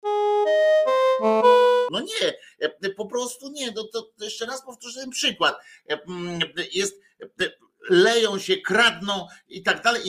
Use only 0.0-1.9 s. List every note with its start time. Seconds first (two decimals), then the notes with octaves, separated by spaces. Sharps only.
0.05 G#4
0.46 D#5
0.87 C5
1.22 A3
1.43 B4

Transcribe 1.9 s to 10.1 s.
No nie, po prostu nie. No to jeszcze raz powtórzę ten przykład jest, leją się, kradną i tak dalej.